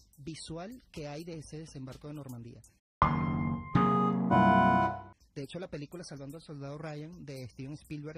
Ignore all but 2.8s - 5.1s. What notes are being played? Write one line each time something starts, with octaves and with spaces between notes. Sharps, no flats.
F#1 D#2 C6
C3 F#3 A#3 G#4
C2 G2 E4 F4 F#5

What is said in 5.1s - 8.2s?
De hecho, la película Salvando al Soldado Ryan de Steven Spielberg